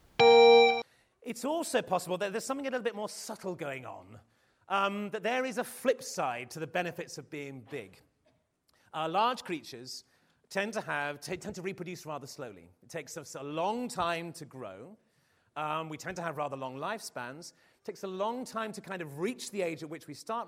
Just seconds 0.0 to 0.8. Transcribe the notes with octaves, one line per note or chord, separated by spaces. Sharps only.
A#3 G5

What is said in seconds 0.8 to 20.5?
It's also possible that there's something a little bit more subtle going on. Um, that there is a flip side to the benefits of being big. Large creatures tend to have t- tend to reproduce rather slowly. It takes us a long time to grow. Um, we tend to have rather long lifespans. It takes a long time to kind of reach the age at which we start